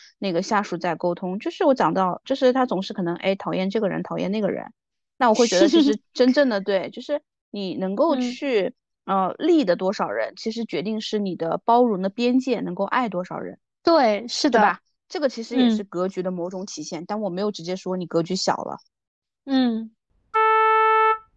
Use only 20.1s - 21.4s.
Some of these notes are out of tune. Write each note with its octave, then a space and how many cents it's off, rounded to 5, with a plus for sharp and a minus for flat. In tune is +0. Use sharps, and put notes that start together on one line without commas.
A4 +0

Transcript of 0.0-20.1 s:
那个下属在沟通，就是我讲到，就是他总是可能哎讨厌这个人，讨厌那个人，那我会觉得就是 真正的对，就是你能够去呃利的多少人，其实决定是你的包容的边界能够爱多少人。对，是的吧？这个其实也是格局的某种体现，但我没有直接说你格局小了，嗯，